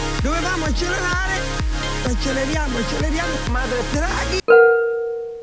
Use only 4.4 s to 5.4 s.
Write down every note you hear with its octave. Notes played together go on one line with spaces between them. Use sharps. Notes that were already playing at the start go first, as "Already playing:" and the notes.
A#4 B4 F#5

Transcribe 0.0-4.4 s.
Dovevamo accelerare! Acceleriamo, acceleriamo! Madre Draghi!